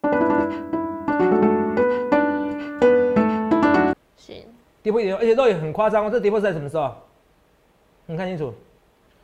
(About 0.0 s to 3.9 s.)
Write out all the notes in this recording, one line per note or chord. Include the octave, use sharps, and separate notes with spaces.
D4 D5
B3 B4
E4
D4
E4
E4
D4
F#3 F#4
A3 A4
A3 A4
B3 B4
D4 D5
B3 B4
A3 A4
E4
D4
F#3 F#4